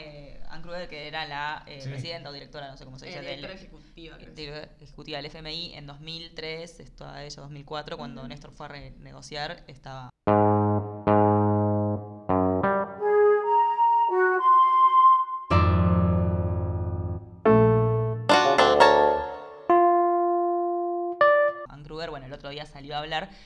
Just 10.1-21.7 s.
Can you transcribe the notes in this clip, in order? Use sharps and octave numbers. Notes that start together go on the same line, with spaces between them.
G#2
G#2
F#2
G3
G#4
A#5
F#4
C6
G#1 F2 D5 E5 A#5 C6
A#1 A3
D4 F4 F#4
C#3
D2 C4 D4
A#4 C#5 A5
F4
D5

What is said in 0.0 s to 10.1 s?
que, Ann Kruger, que era la eh, Sí. presidenta o directora, no sé cómo se dice, Eh, del- directora ejecutiva, ejecutiva del FMI en 2003, esto a ella 2004, cuando Néstor fue a renegociar, estaba